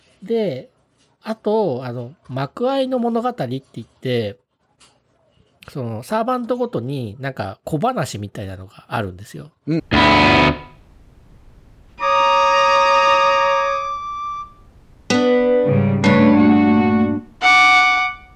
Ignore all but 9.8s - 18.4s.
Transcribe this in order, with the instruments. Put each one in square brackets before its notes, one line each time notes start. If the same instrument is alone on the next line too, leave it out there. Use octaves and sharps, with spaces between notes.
[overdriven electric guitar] D2 B3
[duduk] C#5 [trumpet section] A#5 [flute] D6 [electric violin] D#6
[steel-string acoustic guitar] B3 D4 [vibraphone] B4
[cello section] G#2 C#3 G3
[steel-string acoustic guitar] G2 D4 [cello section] C#3 B4 C#5 [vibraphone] A3
[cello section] A#2 F#4
[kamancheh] F#5 D6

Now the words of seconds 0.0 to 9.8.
で、あと、あの、幕愛の物語って言って、その、サーバントごとになんか小話みたいなのがあるんですよ。うん。